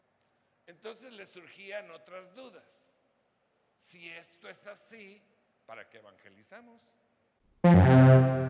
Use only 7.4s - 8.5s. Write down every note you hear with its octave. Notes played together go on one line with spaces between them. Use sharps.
F3
F#2
C3